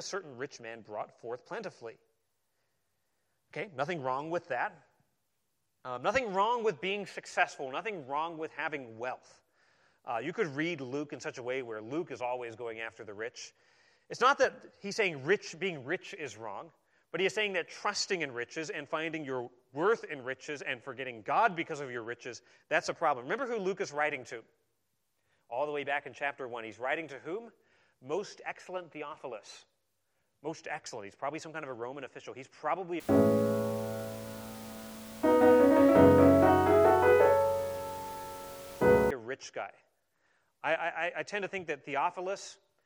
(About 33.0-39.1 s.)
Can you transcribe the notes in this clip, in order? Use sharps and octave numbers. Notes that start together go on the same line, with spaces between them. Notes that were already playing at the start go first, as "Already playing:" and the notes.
A2 E3 G#3 C#4
B3 D#4
B3 D#4
C#4
D#4
C#4
E4
F#2 C#3 G#3 B3 D#4
C#4 E4
D#4 F#4
E4 G#4
F#4 A4
G#4 B4
A4 C#5
C#2 B2 F#3 A3 G#4 B4